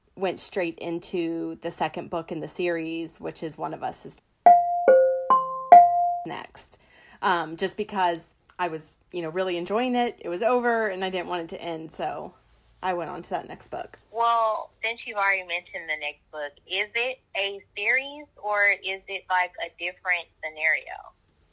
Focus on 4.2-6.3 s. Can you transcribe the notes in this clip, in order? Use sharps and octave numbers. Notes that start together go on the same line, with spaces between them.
F5
C5
C6
F5